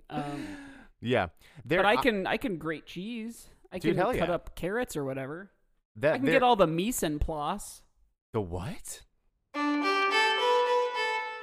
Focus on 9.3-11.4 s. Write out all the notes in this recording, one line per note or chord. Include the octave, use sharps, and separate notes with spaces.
D4
G4
A4
B4
B4
A4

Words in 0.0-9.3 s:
Um, yeah. There but I can I can grate cheese. I Dude, can hell cut yeah. up carrots or whatever. that I can there- get all the mise en place. the what?